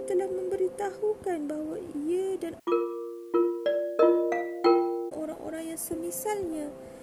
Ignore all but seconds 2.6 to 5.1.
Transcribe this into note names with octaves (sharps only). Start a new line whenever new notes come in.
F4 A#4 D6
F4 A#4
D5
F4 A#4 D#5
F5
F4 A#4 G5